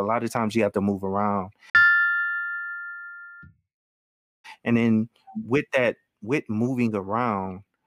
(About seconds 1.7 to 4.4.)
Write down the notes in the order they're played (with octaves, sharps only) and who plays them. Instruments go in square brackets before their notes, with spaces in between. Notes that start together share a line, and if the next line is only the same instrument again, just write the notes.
[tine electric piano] F6 A6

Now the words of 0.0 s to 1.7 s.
A lot of times you have to move around.